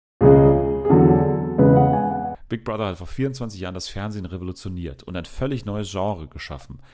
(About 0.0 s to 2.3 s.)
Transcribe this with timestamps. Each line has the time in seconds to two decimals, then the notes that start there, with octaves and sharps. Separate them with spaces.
0.21 C#2 C#3 G#3 G#4
0.85 G#4
0.90 E2 D3 F#3 A4
1.58 E2 C#3 G#3 B4
1.76 F#5
1.93 G#5
2.10 F#5